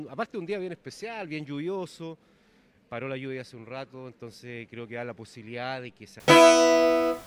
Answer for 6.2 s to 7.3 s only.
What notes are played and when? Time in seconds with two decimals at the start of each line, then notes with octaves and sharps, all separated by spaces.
6.28 B3 E4